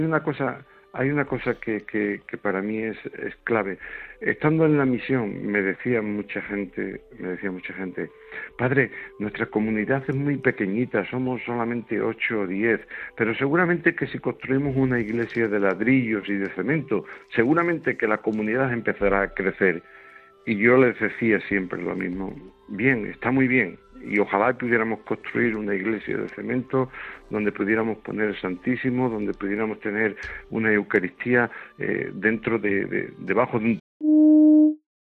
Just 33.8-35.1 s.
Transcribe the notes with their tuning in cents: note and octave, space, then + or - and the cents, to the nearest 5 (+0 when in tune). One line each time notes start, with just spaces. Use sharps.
D#4 -30